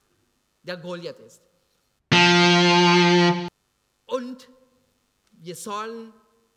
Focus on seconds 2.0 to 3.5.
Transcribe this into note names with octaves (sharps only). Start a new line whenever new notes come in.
F3